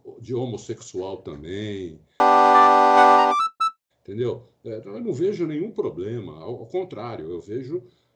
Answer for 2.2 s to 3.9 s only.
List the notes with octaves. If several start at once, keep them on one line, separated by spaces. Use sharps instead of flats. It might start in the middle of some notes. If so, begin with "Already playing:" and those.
Already playing: B3 D4 G4
D5
F#5
A#5
D6
E6
E6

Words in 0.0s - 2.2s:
de homossexual também,